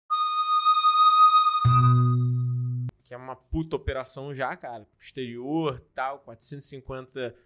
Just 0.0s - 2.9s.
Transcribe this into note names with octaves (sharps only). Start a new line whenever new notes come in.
D#6
B2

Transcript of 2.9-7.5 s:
que é uma puta operação já, cara, exterior, tal, 450